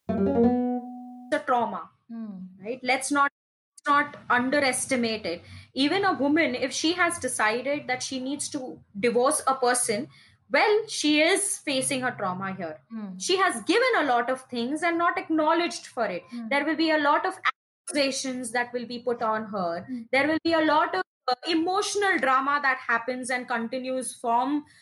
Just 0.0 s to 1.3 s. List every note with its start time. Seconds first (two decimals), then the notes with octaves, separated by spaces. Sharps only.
0.09 A3
0.18 G3
0.26 C#4
0.35 A#3
0.43 B3